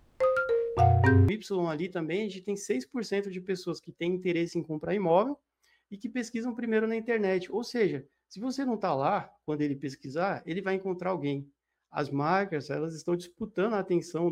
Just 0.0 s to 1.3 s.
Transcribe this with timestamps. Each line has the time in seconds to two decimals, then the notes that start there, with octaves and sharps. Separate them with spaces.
0.20 C5 D#6
0.37 F6
0.49 A#4
0.77 F#2 B2 F5 F#5
1.04 G2 C4 G#4 G6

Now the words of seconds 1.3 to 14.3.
Y ali também, a gente tem 6% de pessoas que têm interesse em comprar imóvel e que pesquisam primeiro na internet. Ou seja, se você não está lá, quando ele pesquisar, ele vai encontrar alguém. As marcas, elas estão disputando a atenção